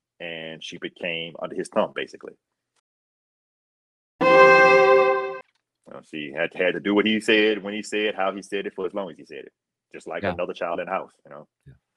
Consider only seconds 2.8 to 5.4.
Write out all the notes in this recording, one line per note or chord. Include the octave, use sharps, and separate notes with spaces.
G4 C5